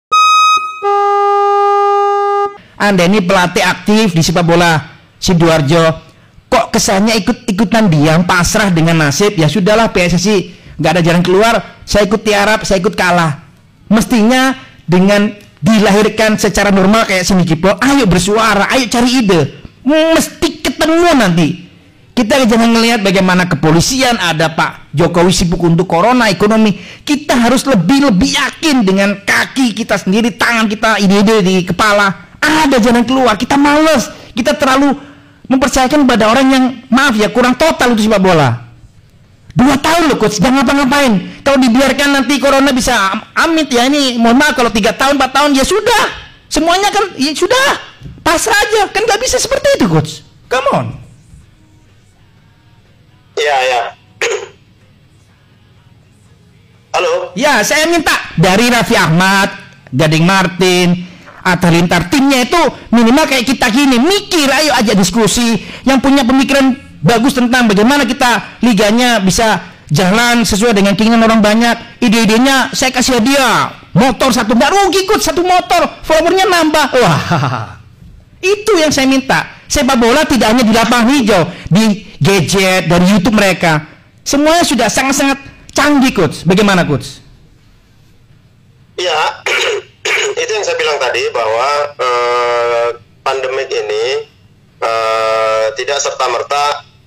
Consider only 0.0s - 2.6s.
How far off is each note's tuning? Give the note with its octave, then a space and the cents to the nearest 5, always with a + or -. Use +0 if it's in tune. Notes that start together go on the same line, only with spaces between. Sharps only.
D#6 +25
G#4 -45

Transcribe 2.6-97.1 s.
anda ini pelatih aktif di sepak bola Sidoarjo kok kesannya ikut-ikutan diam pasrah dengan nasib? Ya sudahlah PSSI nggak ada jalan keluar. Saya ikut tiarap saya ikut kalah. Mestinya dengan dilahirkan secara normal kayak sini Kipo ayo bersuara ayo cari ide. Mesti ketemu nanti kita jangan melihat bagaimana kepolisian ada Pak Jokowi sibuk untuk corona ekonomi kita harus lebih lebih yakin dengan kaki kita sendiri tangan kita ide-ide di kepala ada jalan keluar kita males kita terlalu mempercayakan pada orang yang maaf ya kurang total untuk sepak bola Dua tahun loh coach, jangan ngapa-ngapain. Kalau dibiarkan nanti corona bisa amit ya ini, mohon maaf kalau tiga tahun, empat tahun ya sudah. Semuanya kan ya sudah, pasrah aja. Kan nggak bisa seperti itu coach. Come on. Ya, saya minta dari Raffi Ahmad, Gading Martin, Atta Lintar timnya itu minimal kayak kita gini mikir ayo aja diskusi yang punya pemikiran bagus tentang bagaimana kita liganya bisa jalan sesuai dengan keinginan orang banyak. Ide-idenya saya kasih hadiah. Motor satu nggak rugi ikut satu motor followernya nambah. Wah itu yang saya minta. Sepak bola tidak hanya di lapangan hijau di gadget dari YouTube mereka. Semuanya sudah sangat-sangat canggih coach. Bagaimana coach ya itu yang saya bilang tadi bahwa uh, pandemik ini uh, tidak serta merta